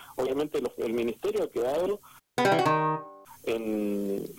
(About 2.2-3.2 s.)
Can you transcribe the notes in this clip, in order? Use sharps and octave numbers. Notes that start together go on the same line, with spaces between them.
B3
G3
E3
F#4
D#3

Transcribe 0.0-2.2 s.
Obviamente el Ministerio ha quedado